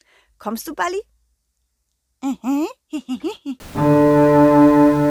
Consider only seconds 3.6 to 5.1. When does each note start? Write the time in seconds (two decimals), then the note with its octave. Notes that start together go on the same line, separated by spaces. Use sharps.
3.76 D3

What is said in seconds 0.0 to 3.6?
Kommst du, Balli?